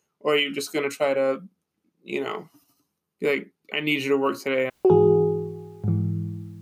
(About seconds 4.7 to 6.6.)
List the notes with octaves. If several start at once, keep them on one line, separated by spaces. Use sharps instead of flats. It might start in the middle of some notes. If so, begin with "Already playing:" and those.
F#4
G#2 E3 G#4
G#2 E3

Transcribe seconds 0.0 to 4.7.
or are you just going to try to, you know, be like, I need you to work today.